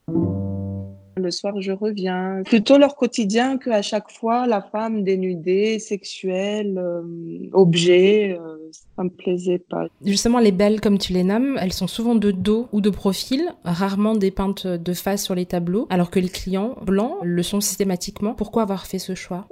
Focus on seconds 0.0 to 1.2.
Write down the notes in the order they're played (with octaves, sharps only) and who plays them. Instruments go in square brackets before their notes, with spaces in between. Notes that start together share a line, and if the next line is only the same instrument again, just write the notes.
[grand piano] E3
F3
G2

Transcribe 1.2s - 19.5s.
Le soir, je reviens. Plutôt leur quotidien qu'à chaque fois la femme dénudée, sexuelle, euh, objet. Euh, ça me plaisait pas. Justement, les belles, comme tu les nommes, elles sont souvent de dos ou de profil, rarement dépeintes de face sur les tableaux, alors que les clients blancs le sont systématiquement. Pourquoi avoir fait ce choix?